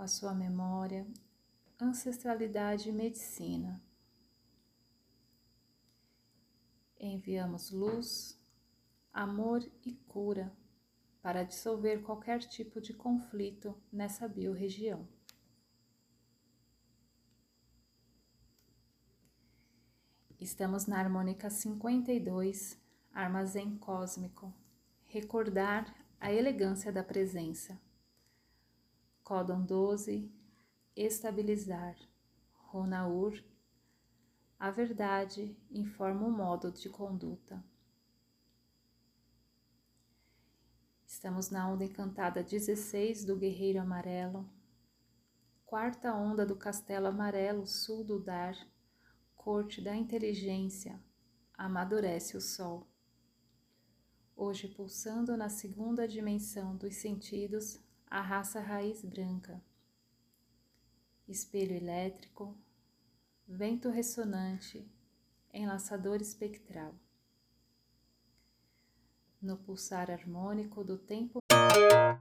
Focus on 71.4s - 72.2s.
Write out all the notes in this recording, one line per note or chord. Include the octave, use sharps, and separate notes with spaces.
A#2 D#5
F3
G#3
A#2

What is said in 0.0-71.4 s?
a sua memória, ancestralidade e medicina. Enviamos luz, amor e cura para dissolver qualquer tipo de conflito nessa biorregião. Estamos na harmônica 52, armazém cósmico, recordar a elegância da presença. Códon 12, estabilizar. Ronaur, a verdade informa o modo de conduta. Estamos na onda encantada 16 do Guerreiro Amarelo, quarta onda do Castelo Amarelo, sul do Dar, corte da inteligência, amadurece o sol. Hoje pulsando na segunda dimensão dos sentidos, a raça raiz branca. Espelho elétrico, vento ressonante, enlaçador espectral no pulsar harmônico do tempo